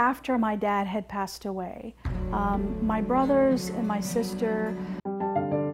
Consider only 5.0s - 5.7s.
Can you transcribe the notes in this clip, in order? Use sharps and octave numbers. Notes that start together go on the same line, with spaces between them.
G3
G3 A5
D3 F5
D3 D5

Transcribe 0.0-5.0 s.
After my dad had passed away, um, my brothers and my sister,